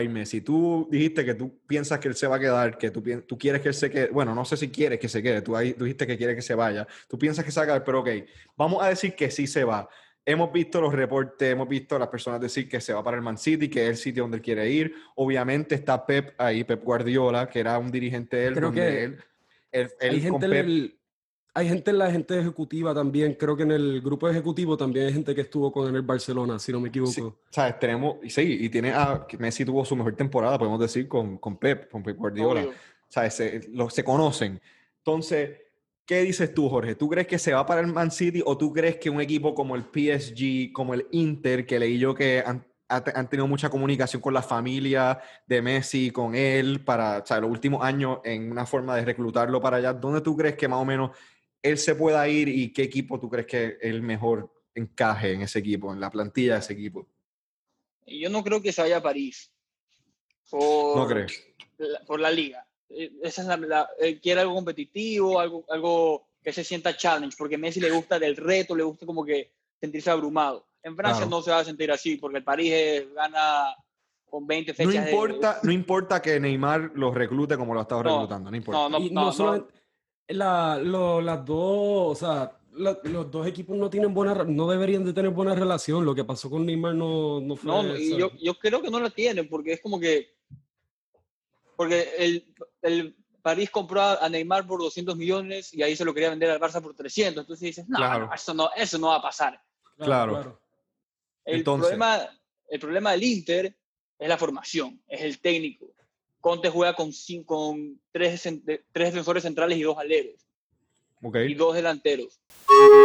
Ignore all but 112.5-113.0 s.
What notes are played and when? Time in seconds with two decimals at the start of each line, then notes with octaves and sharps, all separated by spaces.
112.69 G#4 C#6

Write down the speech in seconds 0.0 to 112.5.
ir Messi. Tú dijiste que tú piensas que él se va a quedar, que tú, tú quieres que él se quede, bueno, no sé si quieres que se quede, tú, ahí, tú dijiste que quieres que se vaya, tú piensas que se va a quedar, pero ok, vamos a decir que sí se va. Hemos visto los reportes, hemos visto a las personas decir que se va para el Man City, que es el sitio donde él quiere ir. Obviamente está Pep ahí, Pep Guardiola, que era un dirigente de él. Creo donde que él, él- él hay, gente en Pep- el- hay gente en la gente ejecutiva también. Creo que en el grupo ejecutivo también hay gente que estuvo con él en el Barcelona, si no me equivoco. Sí, ¿sabes? Tenemos, y sí, y tiene a, Messi tuvo su mejor temporada, podemos decir, con, con Pep, con Pep Guardiola. Obvio. ¿Sabes? Se, lo- se conocen. Entonces, ¿qué dices tú, Jorge? ¿Tú crees que se va para el Man City o tú crees que un equipo como el PSG, como el Inter, que leí yo que han, ha- han tenido mucha comunicación con la familia de Messi, con él, para o sea, los últimos años en una forma de reclutarlo para allá, ¿dónde tú crees que más o menos él se pueda ir y qué equipo tú crees que el mejor encaje en ese equipo, en la plantilla de ese equipo? Yo no creo que se vaya a París. Por, ¿No crees? la- por la liga. Eh, Esa es la, la- él quiere algo competitivo, algo, algo que se sienta challenge, porque a Messi le gusta del reto, le gusta como que sentirse abrumado. En Francia Claro. no se va a sentir así, porque el París es- gana con 20 No fechas. de- importa, no importa que Neymar los reclute como lo ha estado No, reclutando, no importa. No, no, y no, no, no. solamente la- lo- las dos, o sea, la- los dos equipos no tienen buena, no deberían de tener buena relación. Lo que pasó con Neymar no, no fue. No, no, y yo, yo creo que no la tienen, porque es como que. Porque el, el París compró a Neymar por 200 millones y ahí se lo quería vender al Barça por 300. Entonces dices, no, Claro. no, eso, no eso no va a pasar. claro. El, Entonces- problema, el problema del Inter es la formación, es el técnico. Conte juega con, con tres, defensores centrales y dos aleros Ok, y dos delanteros.